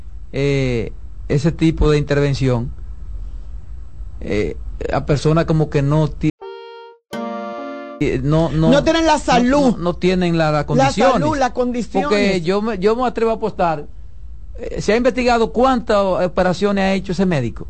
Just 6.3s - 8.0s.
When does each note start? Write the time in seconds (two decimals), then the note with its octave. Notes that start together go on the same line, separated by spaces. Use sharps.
6.42 G4 A#4
7.13 G#3 A#3 F4 D5
7.58 C#4